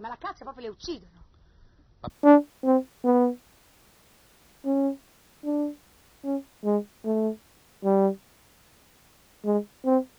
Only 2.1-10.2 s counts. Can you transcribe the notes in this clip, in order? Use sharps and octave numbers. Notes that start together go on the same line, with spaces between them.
D4
C4
B3
C#4
D4
C#4
G#3
A3
G3
G#3
C4